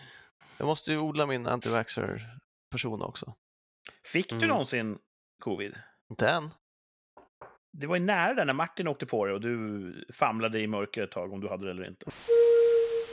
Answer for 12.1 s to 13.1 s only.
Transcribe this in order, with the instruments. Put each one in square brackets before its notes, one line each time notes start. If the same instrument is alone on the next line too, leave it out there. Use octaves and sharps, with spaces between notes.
[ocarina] A#4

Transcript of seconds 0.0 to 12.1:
jag måste ju odla min antivaxxer-person också. Fick du Mm. någonsin covid? Inte än. Det var ju nära där när Martin åkte på det och du famlade i mörker ett tag om du hade det eller inte.